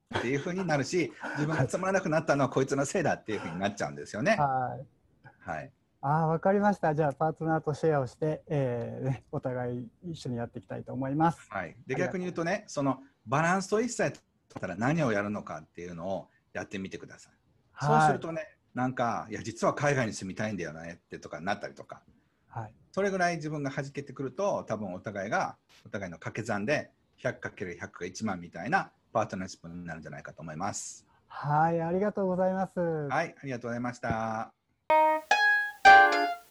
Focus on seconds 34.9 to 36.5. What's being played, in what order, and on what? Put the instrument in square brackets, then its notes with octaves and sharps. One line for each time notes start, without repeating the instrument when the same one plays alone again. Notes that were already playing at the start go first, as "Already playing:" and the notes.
Already playing: [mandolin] D#4
G#5
D4 F4 G#4 G5
F5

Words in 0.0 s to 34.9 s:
っていうふうになるし、自分がつまらなくなったのはこいつのせいだっていうふうになっちゃうんですよね。はい。はい。ああ、わかりました。じゃあ、パートナーとシェアをして、えーね、お互い一緒にやっていきたいと思います。はい。で、逆に言うとね、そのバランスを一切取ったら何をやるのかっていうのをやってみてください。そうするとね、なんか、いや、実は海外に住みたいんだよねってとかなったりとか、はい。それぐらい自分が弾けてくると、多分お互いが、お互いの掛け算で 100×100 が1万みたいなパートナーシップになるんじゃないかと思います。はい、ありがとうございます。はい、ありがとうございました。